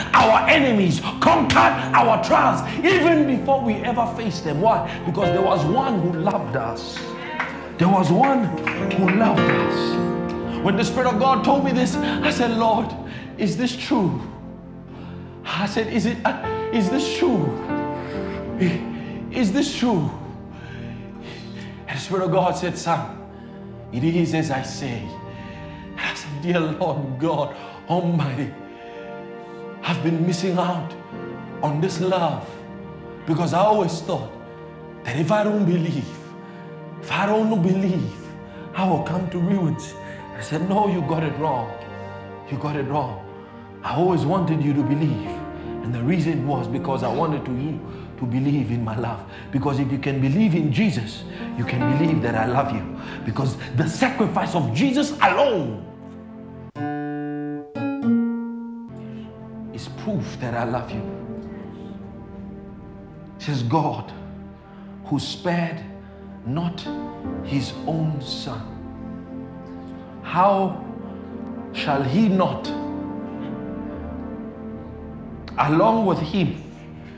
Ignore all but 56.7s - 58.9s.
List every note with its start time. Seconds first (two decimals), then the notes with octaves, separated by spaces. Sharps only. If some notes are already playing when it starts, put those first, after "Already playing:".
56.75 D3
57.75 C#4
58.02 A#3